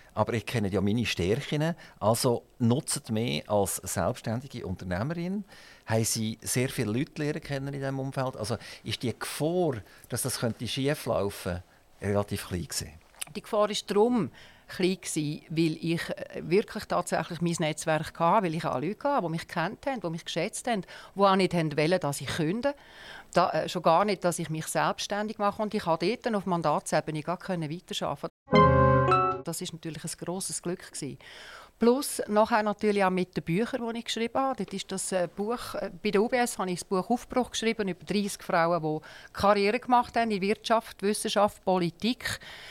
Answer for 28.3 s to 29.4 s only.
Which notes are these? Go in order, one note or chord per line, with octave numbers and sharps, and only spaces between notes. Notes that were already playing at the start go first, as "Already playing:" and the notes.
E2 C3 G#3 C#4 C5 C6
F#4 E6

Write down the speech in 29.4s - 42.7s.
Das ist natürlich ein grosses Glück gewesen. Plus nachher natürlich auch mit den Büchern, die ich geschrieben habe. Dort ist das äh, Buch, äh, bei der UBS habe ich das Buch Aufbruch geschrieben über 30 Frauen, die Karriere gemacht haben in Wirtschaft, Wissenschaft, Politik.